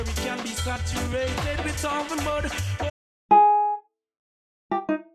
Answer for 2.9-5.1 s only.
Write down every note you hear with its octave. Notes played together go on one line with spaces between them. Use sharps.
G#4
G4
D#4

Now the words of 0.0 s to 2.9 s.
we can be saturated with all the mud.